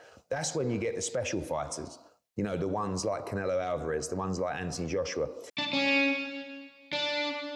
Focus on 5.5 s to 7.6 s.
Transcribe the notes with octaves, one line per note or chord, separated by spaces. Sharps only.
D4
C#4
D4